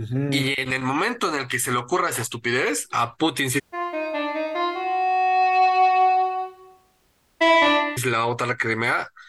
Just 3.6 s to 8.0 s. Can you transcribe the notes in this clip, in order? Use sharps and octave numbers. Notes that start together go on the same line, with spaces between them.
F4
D#4
D4
D#4
F4
F#4
E4
D4